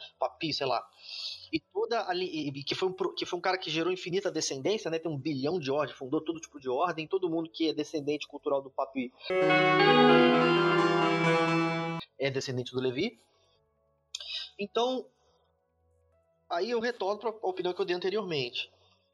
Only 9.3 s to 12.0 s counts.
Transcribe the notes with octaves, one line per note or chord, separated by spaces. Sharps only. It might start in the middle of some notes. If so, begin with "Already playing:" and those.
Already playing: F#3
D#3
F#4
D#3
G#4
B3
E3 F4
E3 E4
F4
G3
F4
E3
E3 E4
E3
E3
E3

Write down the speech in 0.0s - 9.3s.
Papi, sei lá. E toda ali, que foi, um, que foi um cara que gerou infinita descendência, né? Tem um bilhão de ordens, fundou todo tipo de ordem, todo mundo que é descendente cultural do Papi